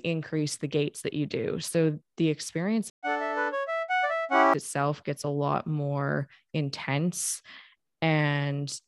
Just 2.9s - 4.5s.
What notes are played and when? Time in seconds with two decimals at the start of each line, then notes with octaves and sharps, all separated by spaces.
3.04 D4 A4 F#5
3.20 E5
3.36 B4
3.52 C#5
3.67 E5
3.89 F#5
4.03 D5
4.09 E5
4.31 C#4 E4 G4 F#5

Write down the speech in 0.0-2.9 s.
increase the gates that you do. So the experience